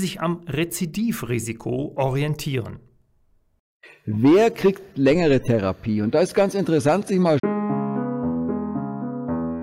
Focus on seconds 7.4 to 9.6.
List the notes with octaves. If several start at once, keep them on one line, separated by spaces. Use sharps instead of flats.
G#3
C#3
B3
E2
G#3
C#3
B3
E2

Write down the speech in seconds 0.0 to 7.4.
sich am Rezidivrisiko orientieren. Wer kriegt längere Therapie? Und da ist ganz interessant, sich mal